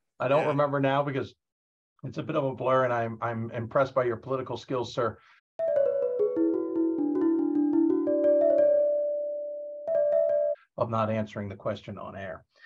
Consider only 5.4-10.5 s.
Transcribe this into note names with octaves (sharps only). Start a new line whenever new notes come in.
E5
D5
C#5
B4
B4
G#4
E4
F#4
E4
D4
F#4
E4
D4
D4
E4
F#4
D5
D5
E5
C#5
D5
E5
D5
E5
D5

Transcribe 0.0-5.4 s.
I don't Yeah. remember now because it's a bit of a blur, and I'm I'm impressed by your political skills, sir,